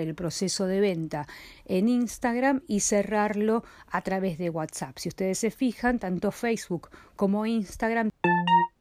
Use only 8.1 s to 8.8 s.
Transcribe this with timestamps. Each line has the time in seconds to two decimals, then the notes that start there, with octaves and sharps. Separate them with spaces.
8.24 F3 A5
8.47 A#5